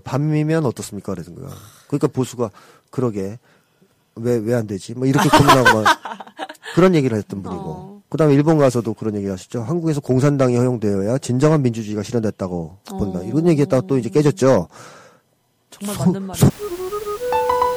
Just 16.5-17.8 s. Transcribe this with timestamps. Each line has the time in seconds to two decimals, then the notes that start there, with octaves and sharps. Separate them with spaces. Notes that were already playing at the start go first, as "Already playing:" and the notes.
16.59 G#4
16.69 F4
16.77 F#4
16.90 G#4
17.00 A4
17.05 G#4
17.19 B4
17.32 A5
17.49 B5
17.62 B5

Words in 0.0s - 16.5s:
밤이면 어떻습니까? 그러는 거야. 그러니까 보수가 그러게 왜 왜 안 되지? 뭐 이렇게 고민하고 막 그런 얘기를 했던 분이고. 그다음에 일본 가서도 그런 얘기 하셨죠. 한국에서 공산당이 허용되어야 진정한 민주주의가 실현됐다고 본다. 이런 얘기했다가 또 이제 깨졌죠. 정말 소, 맞는 말이에요.